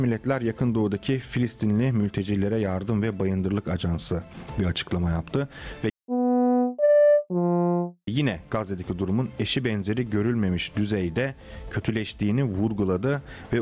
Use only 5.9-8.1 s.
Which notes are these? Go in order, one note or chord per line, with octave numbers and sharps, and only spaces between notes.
B3
D5
F3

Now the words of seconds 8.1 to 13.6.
yine Gazze'deki durumun eşi benzeri görülmemiş düzeyde kötüleştiğini vurguladı ve